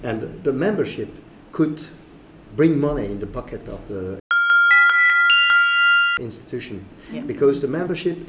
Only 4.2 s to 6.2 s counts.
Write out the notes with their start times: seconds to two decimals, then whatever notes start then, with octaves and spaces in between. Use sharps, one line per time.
4.31 F6
4.50 F6
4.71 B6
4.90 F6
5.10 B6
5.30 F7
5.50 F6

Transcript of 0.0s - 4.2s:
and the membership could bring money in the pocket of the